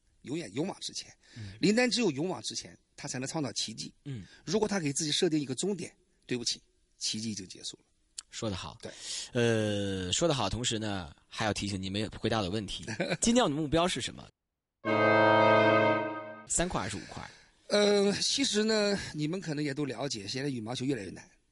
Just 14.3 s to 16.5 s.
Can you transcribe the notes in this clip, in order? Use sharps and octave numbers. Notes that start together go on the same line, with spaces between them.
A2 C#3 D#4 C5